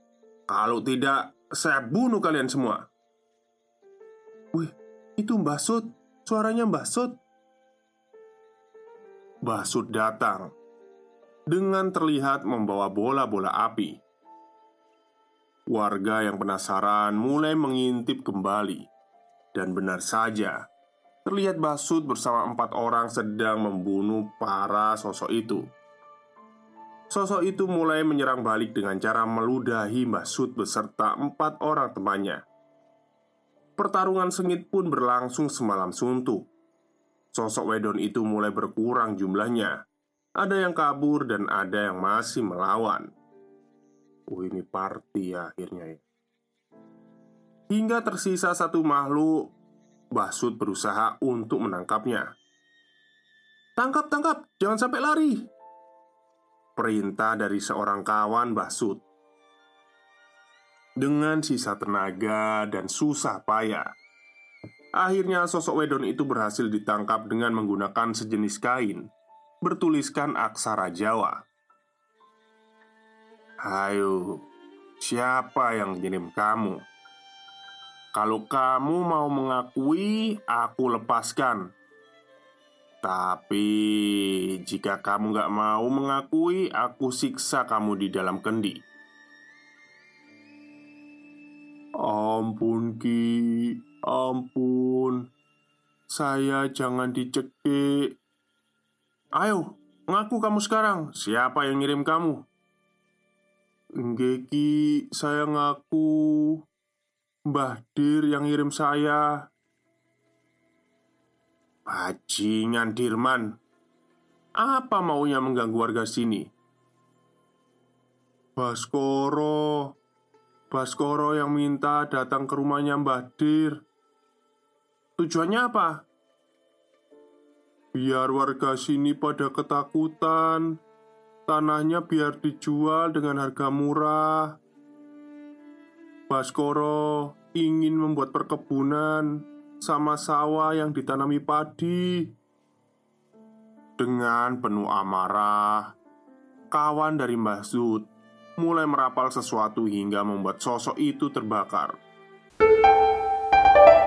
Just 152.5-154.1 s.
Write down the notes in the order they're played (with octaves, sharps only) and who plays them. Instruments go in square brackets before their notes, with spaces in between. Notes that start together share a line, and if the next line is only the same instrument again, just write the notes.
[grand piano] A4
G5
G5
G5
D5
E5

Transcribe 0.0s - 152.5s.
Kalau tidak, saya bunuh kalian semua." Wih, itu Mbah Sud. Suaranya Mbah Sud. Mbah Sud datang dengan terlihat membawa bola-bola api. Warga yang penasaran mulai mengintip kembali. Dan benar saja Terlihat Basud bersama empat orang sedang membunuh para sosok itu. Sosok itu mulai menyerang balik dengan cara meludahi Basud beserta empat orang temannya. Pertarungan sengit pun berlangsung semalam suntuk. Sosok Wedon itu mulai berkurang jumlahnya. Ada yang kabur dan ada yang masih melawan Oh ini party ya akhirnya ya. Hingga tersisa satu makhluk Basud berusaha untuk menangkapnya. Tangkap, tangkap, jangan sampai lari. Perintah dari seorang kawan Basud Dengan sisa tenaga dan susah payah. Akhirnya sosok wedon itu berhasil ditangkap dengan menggunakan sejenis kain Bertuliskan aksara Jawa Ayo, siapa yang kirim kamu? Kalau kamu mau mengakui, aku lepaskan. Tapi jika kamu gak mau mengakui, aku siksa kamu di dalam kendi. Ampun Ki, ampun Saya jangan dicekik Ayo, ngaku kamu sekarang Siapa yang ngirim kamu? Geki, saya ngaku Mbah Dir yang ngirim saya Bajingan Dirman Apa maunya mengganggu warga sini? Baskoro Baskoro yang minta datang ke rumahnya Mbah Dir Tujuannya apa? Biar warga sini pada ketakutan. Tanahnya biar dijual dengan harga murah. Baskoro ingin membuat perkebunan sama sawah yang ditanami padi. Dengan penuh amarah, kawan dari Mbah Zud mulai merapal sesuatu hingga membuat sosok itu terbakar.